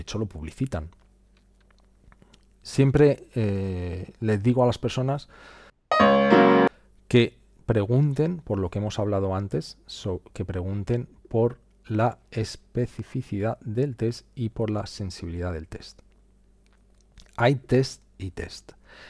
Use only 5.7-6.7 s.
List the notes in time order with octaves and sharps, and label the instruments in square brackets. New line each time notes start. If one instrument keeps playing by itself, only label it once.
[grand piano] D#5
C#2 C#5
C#3 F#3 A#3